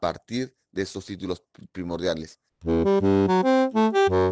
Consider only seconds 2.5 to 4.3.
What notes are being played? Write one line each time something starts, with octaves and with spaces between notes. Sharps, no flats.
E2
G3
G2
F#3
C4
A3
G4
F#2